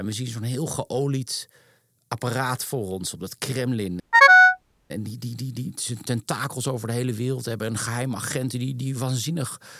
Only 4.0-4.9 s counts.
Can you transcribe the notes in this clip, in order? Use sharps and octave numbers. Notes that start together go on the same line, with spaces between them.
A#5
C#5
F#5